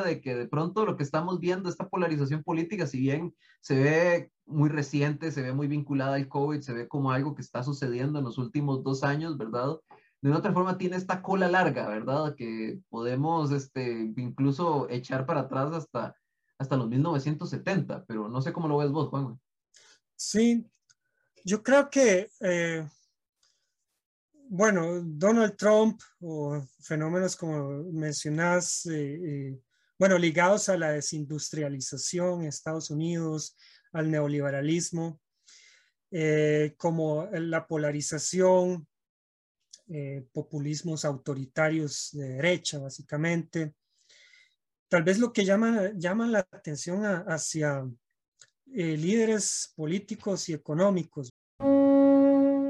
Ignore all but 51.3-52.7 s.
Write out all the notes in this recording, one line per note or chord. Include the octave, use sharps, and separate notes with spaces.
C#4